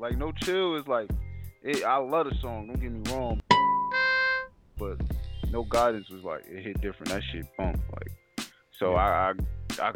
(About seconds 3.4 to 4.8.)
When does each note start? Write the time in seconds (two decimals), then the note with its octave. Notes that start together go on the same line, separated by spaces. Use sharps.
3.51 B5
3.93 C5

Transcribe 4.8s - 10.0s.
but No Guidance was like it hit different. That shit bumped. Like, so I, I I